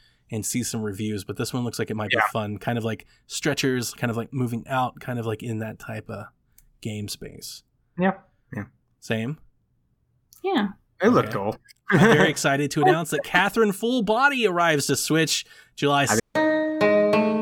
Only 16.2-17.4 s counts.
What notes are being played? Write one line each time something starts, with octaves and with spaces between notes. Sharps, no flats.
D#4
G#3
A3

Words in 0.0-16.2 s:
and see some reviews. But this one looks like it might be fun, kind of like stretchers, kind of like moving out, kind of like in that type of game space. Yeah. Yeah. Same. Yeah. It looked Okay. cool. I'm very excited to announce that Catherine Full Body arrives to Switch July I think